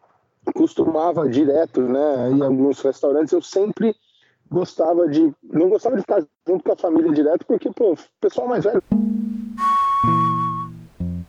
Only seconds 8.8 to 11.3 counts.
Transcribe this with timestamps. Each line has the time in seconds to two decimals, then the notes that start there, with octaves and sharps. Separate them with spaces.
8.92 G#3 A#3
9.59 C#6
10.03 A#2 E3
11.00 F2